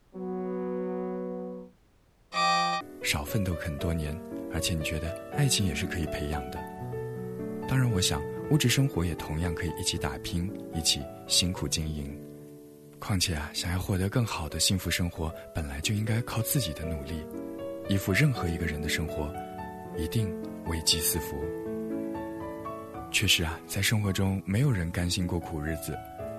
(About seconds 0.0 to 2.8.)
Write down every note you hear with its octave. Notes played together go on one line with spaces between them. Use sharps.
F#3 B3
F3 D#5 G5 D6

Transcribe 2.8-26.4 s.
少奋斗很多年，而且你觉得爱情也是可以培养的。当然，我想物质生活也同样可以一起打拼，一起辛苦经营。况且啊，想要获得更好的幸福生活，本来就应该靠自己的努力。依附任何一个人的生活，一定危机四伏。确实啊，在生活中没有人甘心过苦日子